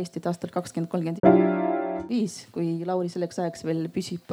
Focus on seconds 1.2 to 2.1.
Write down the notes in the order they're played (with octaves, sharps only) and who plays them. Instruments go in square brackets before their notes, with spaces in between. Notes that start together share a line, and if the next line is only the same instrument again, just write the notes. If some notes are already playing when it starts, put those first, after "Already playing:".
[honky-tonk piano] F#3 D4 E4 F4 G4